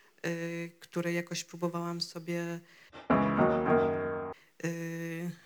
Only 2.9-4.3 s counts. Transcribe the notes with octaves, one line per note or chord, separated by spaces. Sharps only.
C#2 C#3 E3
D#2 D#3 F#3
F#2 D#3 A#3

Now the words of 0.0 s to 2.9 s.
y, które jakoś próbowałam sobie